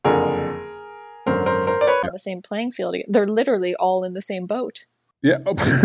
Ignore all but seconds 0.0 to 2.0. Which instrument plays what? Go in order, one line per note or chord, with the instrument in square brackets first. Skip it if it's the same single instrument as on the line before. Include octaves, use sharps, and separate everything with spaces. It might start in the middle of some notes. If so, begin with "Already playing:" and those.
[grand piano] F#1 F2 D3 G#4 A#4
G#1 F#2 D3 A#4 C5
A#4 C5
A#4 C5
D5
B4 C#5